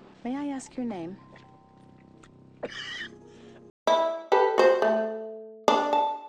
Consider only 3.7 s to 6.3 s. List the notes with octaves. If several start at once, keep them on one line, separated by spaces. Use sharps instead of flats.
E4
G4 A4 B4
F#4 C5
A3
D4
A5